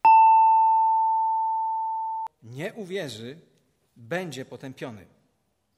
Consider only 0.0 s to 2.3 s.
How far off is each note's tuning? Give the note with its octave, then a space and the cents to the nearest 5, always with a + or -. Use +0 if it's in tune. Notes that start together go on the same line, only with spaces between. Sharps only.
A5 +20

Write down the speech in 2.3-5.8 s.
nie uwierzy, będzie potępiony.